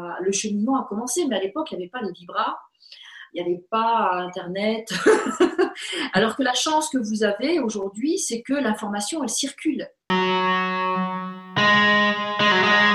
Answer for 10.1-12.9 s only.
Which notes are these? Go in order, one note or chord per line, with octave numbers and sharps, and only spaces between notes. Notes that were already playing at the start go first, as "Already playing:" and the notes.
Already playing: F#3
G#3
G#3
F#3
G#3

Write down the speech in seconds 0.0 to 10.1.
le cheminement a commencé. Mais à l'époque, il n'y avait pas les vibras, il n'y avait pas Internet. Alors que la chance que vous avez aujourd'hui, c'est que l'information, elle circule.